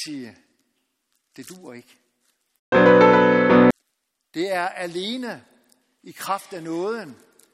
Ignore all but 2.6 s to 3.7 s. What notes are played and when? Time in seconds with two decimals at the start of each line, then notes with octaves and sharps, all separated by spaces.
2.72 B2 F#3 B3 D4 C5
2.86 B4
3.01 A4
3.13 B4
3.49 B2 F#3 B3 D4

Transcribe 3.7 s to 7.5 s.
Det er alene i kraft af nåden,